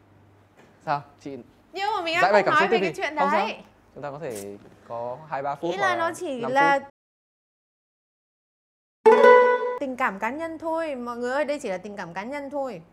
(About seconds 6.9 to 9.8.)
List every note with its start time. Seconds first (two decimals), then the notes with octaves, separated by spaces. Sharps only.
9.06 A4
9.12 B4
9.17 C#5
9.23 B4